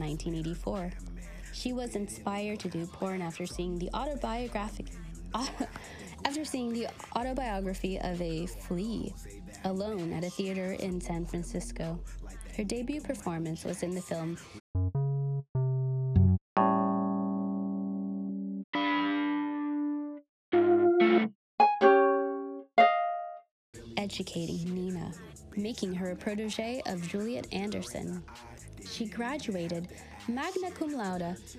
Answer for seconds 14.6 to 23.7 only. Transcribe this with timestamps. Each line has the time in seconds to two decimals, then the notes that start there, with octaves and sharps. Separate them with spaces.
14.75 F#2
14.95 C#3
15.55 C3
16.16 F#2
16.57 A2 G3 C#4
18.75 D4 B5
20.53 G#2 F4
21.01 C2 A3
21.60 G#5
21.81 C#4 G4 C#5
22.78 D#5 F5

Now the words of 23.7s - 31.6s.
Educating Nina, making her a protege of Juliet Anderson. She graduated magna cum laude